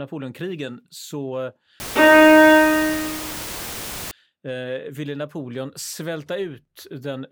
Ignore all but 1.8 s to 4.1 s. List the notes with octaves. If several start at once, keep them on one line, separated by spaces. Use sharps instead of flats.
D#4